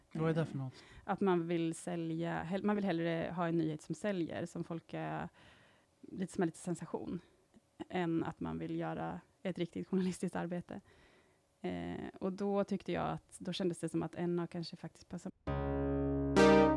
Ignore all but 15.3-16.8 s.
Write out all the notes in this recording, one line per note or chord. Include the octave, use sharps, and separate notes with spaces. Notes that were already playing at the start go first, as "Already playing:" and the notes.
C#2
G3 D#4 G4 A#4